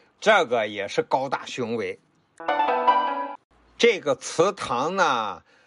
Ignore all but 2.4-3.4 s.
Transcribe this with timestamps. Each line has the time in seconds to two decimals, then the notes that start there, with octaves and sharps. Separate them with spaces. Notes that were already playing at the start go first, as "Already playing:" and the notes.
Already playing: E3
2.48 D4 D5 F#5
2.59 A5
2.68 B3 E5 G5
2.87 D4 G5 B5
3.07 C#4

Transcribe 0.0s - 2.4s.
这个也是高大雄伟。